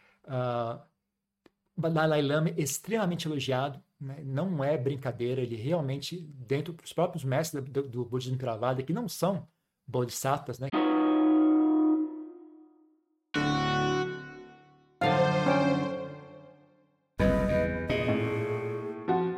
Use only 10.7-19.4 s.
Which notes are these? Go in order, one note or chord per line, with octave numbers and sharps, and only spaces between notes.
D#4 F4 F#4 A#4 B4 C#5
D1 D3 F#4
F#2 D3 F3 C5 F5
C#4 G5
F#1 C2 F2 B4 D#5
E2
A#2 G#4 D#5
A2
F3 F#4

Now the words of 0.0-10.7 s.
Uh, Dalai Lama é extremamente elogiado, né? não é brincadeira, ele realmente, dentro dos próprios mestres do, do budismo Theravada, que não são bodhisattvas, né?